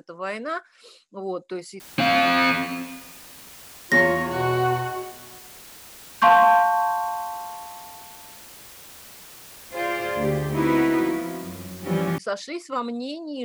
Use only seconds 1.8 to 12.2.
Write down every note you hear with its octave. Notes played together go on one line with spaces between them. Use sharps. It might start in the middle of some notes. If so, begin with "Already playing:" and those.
C4 F5
E2 F4 C#5 A#6
B2 F#4
F5 A5 C6 C#6 G6
F4 G#4 C5 D5
D2 G4
B3 C4 D#4 E4 F#4 B4
F3
F#2
E3 F3 G3 C#4 G4